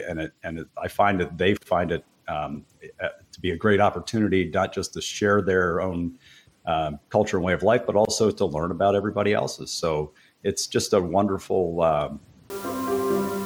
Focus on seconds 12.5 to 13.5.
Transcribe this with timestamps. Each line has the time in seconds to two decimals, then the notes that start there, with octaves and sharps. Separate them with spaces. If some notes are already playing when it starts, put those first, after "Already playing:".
Already playing: G3 G4
12.65 C4
12.88 G4
13.10 G3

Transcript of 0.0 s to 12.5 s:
And it and it, I find that they find it um, uh, to be a great opportunity, not just to share their own um, culture and way of life, but also to learn about everybody else's. So it's just a wonderful um,